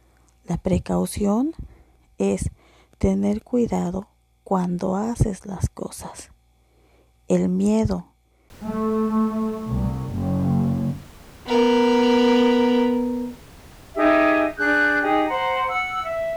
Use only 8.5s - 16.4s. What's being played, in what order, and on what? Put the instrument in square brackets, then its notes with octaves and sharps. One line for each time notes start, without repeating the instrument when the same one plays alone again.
[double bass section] A3
C2
F#1
[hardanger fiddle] B3 A#4
[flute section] D#4 G4 G#4 E5
D4 G#4 F#6 G6
D#4 G4 G#4
C5 F#5 A#5
F#5 E6
E5